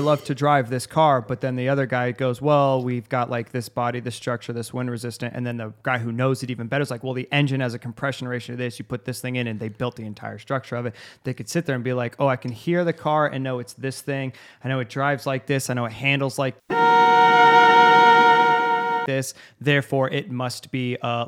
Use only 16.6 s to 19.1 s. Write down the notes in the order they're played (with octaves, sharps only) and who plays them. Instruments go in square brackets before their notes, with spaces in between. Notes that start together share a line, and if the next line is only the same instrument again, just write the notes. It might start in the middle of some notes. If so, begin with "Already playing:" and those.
[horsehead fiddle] A#4 F#5